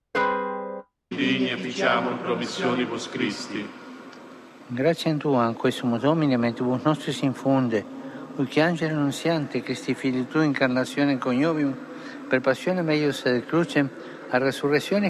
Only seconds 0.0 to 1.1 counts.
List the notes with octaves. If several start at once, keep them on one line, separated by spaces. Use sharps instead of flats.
G3 C4 G#4 B4 C5